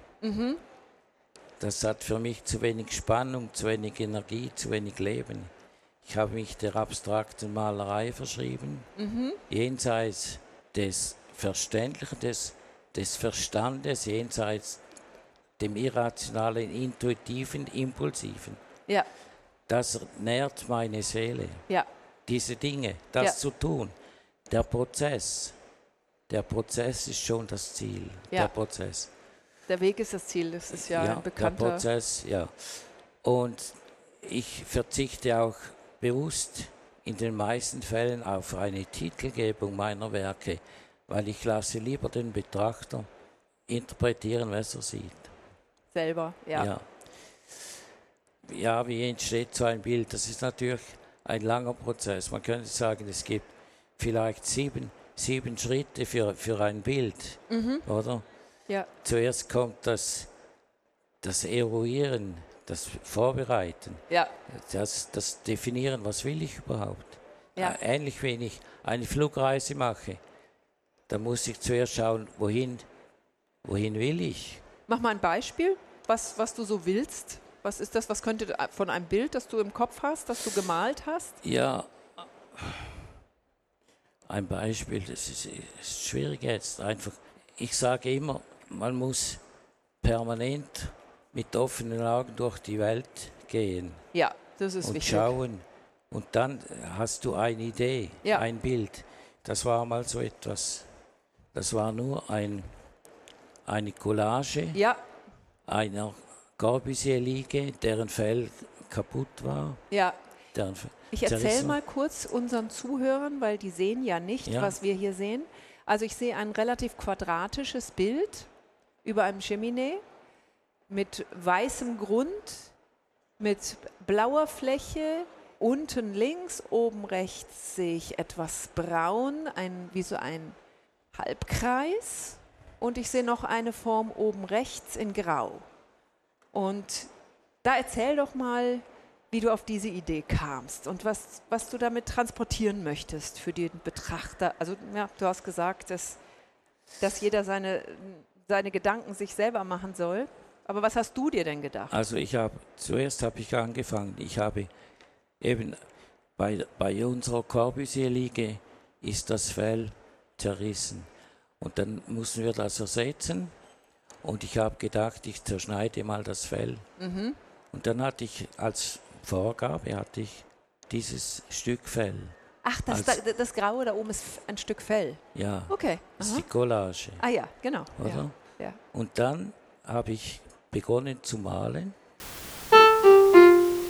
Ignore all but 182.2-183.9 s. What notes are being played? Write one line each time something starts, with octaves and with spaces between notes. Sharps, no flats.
A4
G4
F4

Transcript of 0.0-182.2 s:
Mhm. Das hat für mich zu wenig Spannung, zu wenig Energie, zu wenig Leben. Ich habe mich der abstrakten Malerei verschrieben, Mhm. jenseits des Verständlichen, des, des Verstandes, jenseits dem irrationalen, intuitiven, impulsiven. Ja, Das nährt meine Seele, ja, diese Dinge, das Ja. zu tun. Der Prozess, der Prozess ist schon das Ziel, Ja. der Prozess. der Weg ist das Ziel. Das ist ja, ein der bekannter. Prozess, ja. Und ich verzichte auch bewusst in den meisten Fällen auf eine Titelgebung meiner Werke, weil ich lasse lieber den Betrachter interpretieren, was er sieht. Selber. Ja. ja. Ja, wie entsteht so ein Bild? Das ist natürlich ein langer Prozess. Man könnte sagen, es gibt vielleicht sieben, sieben Schritte für, für ein Bild, Mhm. oder? ja. Zuerst kommt das, das Eruieren, das Vorbereiten, ja. das, das Definieren, was will ich überhaupt. Ja. Ä- Ähnlich wenn ich eine Flugreise mache, dann muss ich zuerst schauen, wohin, wohin will ich. Mach mal ein Beispiel, was, was du so willst. Was ist das? Was könnte von einem Bild, das du im Kopf hast, das du gemalt hast? Ja, ein Beispiel, das ist, ist schwierig jetzt. Einfach, ich sage immer, man muss permanent mit offenen Augen durch die Welt gehen. Ja, das ist und wichtig. schauen. Und dann hast du eine Idee, Ja. ein Bild. Das war mal so etwas. Das war nur ein, eine Collage Ja, einer Corbusier-Liege, deren Fell kaputt war. ja. Deren Fell Ich erzähle mal kurz unseren Zuhörern, weil die sehen ja nicht, Ja. was wir hier sehen. Also ich sehe ein relativ quadratisches Bild über einem Cheminée mit weißem Grund, mit blauer Fläche. Unten links, oben rechts sehe ich etwas braun, ein, wie so ein Halbkreis. Und ich sehe noch eine Form oben rechts in grau. Und da erzähl doch mal, wie du auf diese Idee kamst und was, was du damit transportieren möchtest für den Betrachter. Also ja, du hast gesagt, dass, dass jeder seine, seine Gedanken sich selber machen soll. Aber was hast du dir denn gedacht? Also ich habe, zuerst habe ich angefangen, ich habe eben bei, bei unserer Corbusier-Liege ist das Fell zerrissen. Und dann mussten wir das ersetzen. Und ich habe gedacht, ich zerschneide mal das Fell. Mhm. Und dann hatte ich als Vorgabe hatte ich dieses Stück Fell. Ach, das, Als- da, das Graue da oben ist ein Stück Fell. Ja, Okay. das ist die Collage, Ah ja, genau. oder? Ja. ja. Und dann habe ich begonnen zu malen